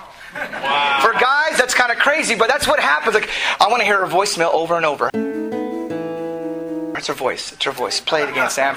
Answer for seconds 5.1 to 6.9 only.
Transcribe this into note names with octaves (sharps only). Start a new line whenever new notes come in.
A3 C#4
D#4
B3 D#4
E4
E3 D#4
E4
D#4
D#4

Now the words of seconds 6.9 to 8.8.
It's her voice. It's her voice. Play it again, Sam.